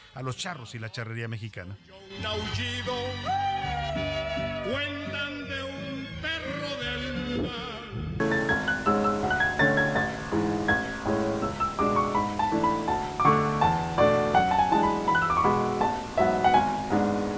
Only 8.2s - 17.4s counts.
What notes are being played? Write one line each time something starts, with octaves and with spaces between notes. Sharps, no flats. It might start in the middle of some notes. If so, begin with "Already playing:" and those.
Already playing: C#2 C#3 E3 A3 C#4 G#6
A6
G#1 G#6
F#6
G#2 G#3 C#4 E6
E6
D2
F#6
G#6
D3 A3 C#4 A6
G#6
A1 A6
G#2 E3 G#3
A1 G#6
A2 G#3 C#4
C#2 E6
E6
B2 G#3 D4 D6
C#6
G#2 B5
A5
E3 A3 D4
B5
D2 A5
D6
D3 A3 D4 C#6
E2 A5
B2 A3 D4 D5
F#2 F#5
A5
G#5
E3 G#3 D4 A5
B5
E2 B5
F#6
E6
D6
C#6
B2 G#3 B3 B5
A1 A5
G#2 F#3 B3 E5
F#5
G#1 G#5
G#2 G#3 B3 D4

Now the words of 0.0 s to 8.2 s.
a los charros y la charrería mexicana. Un aullido cuentan de un perro del mar,